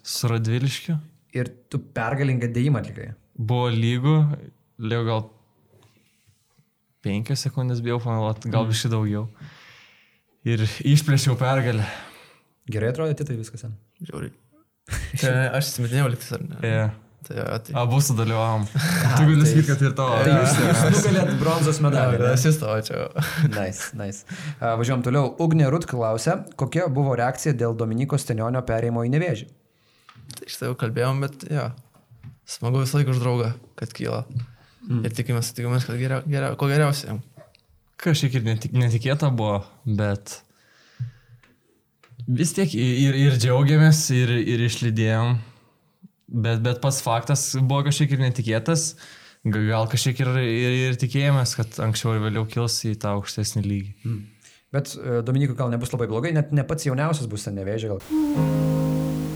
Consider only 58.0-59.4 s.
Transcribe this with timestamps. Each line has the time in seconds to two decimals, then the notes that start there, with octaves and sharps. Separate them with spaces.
58.09 D#4
58.22 D4
58.34 D#2 D#3 G#3 C4 D#4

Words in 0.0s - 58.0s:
su Radviliškiu. Ir tu pergalingą dėjimą atlikai. Buvo lygų, liau gal penkias sekundės bijau pameluoti, gal biškai daugiau. Ir išplėšiau pergalę. Gerai atrodė, tai viskas. Žiauriai. Čia aš įsimetinėjau liktis, ar ne? Yeah. Tai, jo, tai. Abu sudalyvavom. Tu gali sakyti, kad ir tavo. Tai jūs, jūs nugalėt bronzos medalį. Aš įstojau čia. Nice, nice. Uh, važiuojam toliau. Ugnė Rut klausia, kokia buvo reakcija dėl Dominiko Stenionio perėjimo į nevėžį. Tai iš tai jau kalbėjom, bet jo. Smagu visą laiką už draugą, kad kyla. Mm. Ir tikimės, tikimės, kad geriau, geriau, ko geriausia jam. Kažkiek ir netik, netikėta buvo, bet vis tiek ir, ir džiaugiamės, ir, ir išlydėjom. Bet, bet pats faktas buvo kažkiek ir netikėtas. Ga- Gal kažkiek ir, ir, ir tikėjomės, kad anksčiau ir vėliau kils į tą aukštesnį lygį. Bet uh, Dominikui gal nebus labai blogai, net ne pats jauniausias bus ten nevėžė, gal